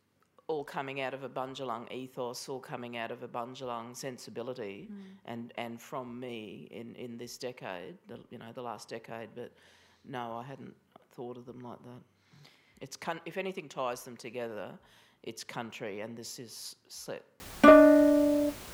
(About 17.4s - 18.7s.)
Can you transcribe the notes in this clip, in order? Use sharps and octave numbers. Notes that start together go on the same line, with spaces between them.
D4 D#5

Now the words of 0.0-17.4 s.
all coming out of a Bundjalung ethos, all coming out of a Bundjalung sensibility, mm. and, and from me in, in this decade, the, you know, the last decade. But no, I hadn't thought of them like that. It's if anything ties them together, it's country, and this is set